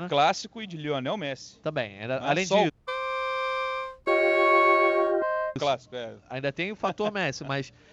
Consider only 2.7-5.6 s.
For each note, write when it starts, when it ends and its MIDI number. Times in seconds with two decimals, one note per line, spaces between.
2.88 3.93 72
2.88 3.86 86
4.07 5.22 65
4.07 5.22 67
4.07 5.12 73
4.07 5.49 75
4.07 5.02 85
5.21 5.47 72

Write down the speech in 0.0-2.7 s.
de clássico e de Lionel Messi. Também. Ainda- é além só disso.